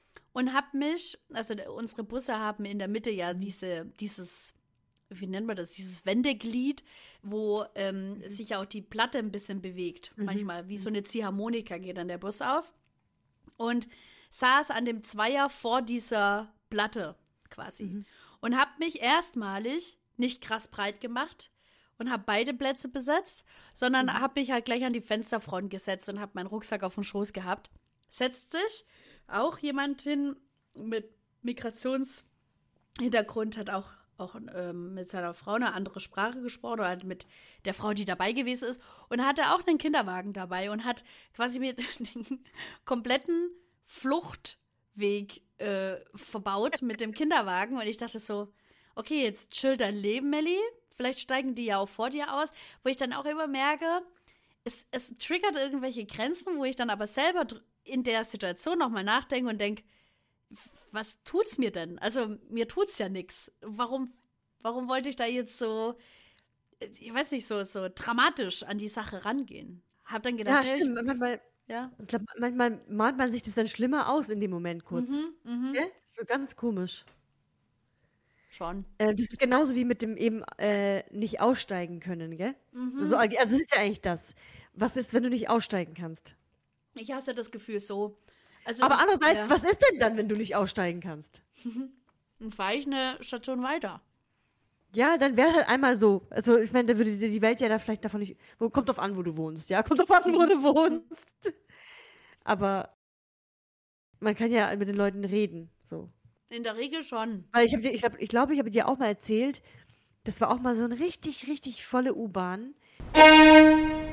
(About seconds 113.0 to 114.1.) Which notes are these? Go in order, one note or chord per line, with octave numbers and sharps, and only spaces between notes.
D#4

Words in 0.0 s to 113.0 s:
und habe mich, also unsere Busse haben in der Mitte ja diese, dieses, wie nennt man das, dieses Wendeglied, wo ähm, mhm. sich auch die Platte ein bisschen bewegt. Mhm. Manchmal, wie so eine Ziehharmonika geht dann der Bus auf. Und saß an dem Zweier vor dieser Platte quasi. Mhm. Und habe mich erstmalig nicht krass breit gemacht, und habe beide Plätze besetzt, sondern mhm. habe mich halt gleich an die Fensterfront gesetzt und habe meinen Rucksack auf dem Schoß gehabt. Setzt sich auch jemand hin mit Migrationshintergrund, hat auch auch ähm, mit seiner Frau eine andere Sprache gesprochen oder halt mit der Frau, die dabei gewesen ist. Und hatte auch einen Kinderwagen dabei und hat quasi mir den kompletten Fluchtweg äh, verbaut mit dem Kinderwagen. Und ich dachte so, okay, jetzt chill dein Leben, Melly, Vielleicht steigen die ja auch vor dir aus, wo ich dann auch immer merke, es, es triggert irgendwelche Grenzen, wo ich dann aber selber in der Situation nochmal nachdenke und denke, was tut's mir denn? Also mir tut's ja nichts. Warum, warum wollte ich da jetzt so, ich weiß nicht, so, so dramatisch an die Sache rangehen? Hab dann gedacht, ja, stimmt. manchmal, ja. Manchmal malt man sich das dann schlimmer aus in dem Moment kurz. Mhm, mh. ja? So ganz komisch. Schon. Äh, das ist genauso wie mit dem eben äh, nicht aussteigen können, gell? Mhm. So, also das ist ja eigentlich das. Was ist, wenn du nicht aussteigen kannst? Ich hasse das Gefühl so. Also, Aber andererseits, ja. was ist denn dann, wenn du nicht aussteigen kannst? Dann fahre ich eine Station weiter. Ja, dann wäre halt einmal so. Also, ich meine, da würde die Welt ja da vielleicht davon nicht. Wo, kommt drauf an, wo du wohnst. Ja, kommt drauf an, wo du wohnst. Aber man kann ja mit den Leuten reden. So. In der Regel schon. Weil ich habe ich glaube, ich, glaub, ich habe dir auch mal erzählt, das war auch mal so eine richtig, richtig volle U-Bahn.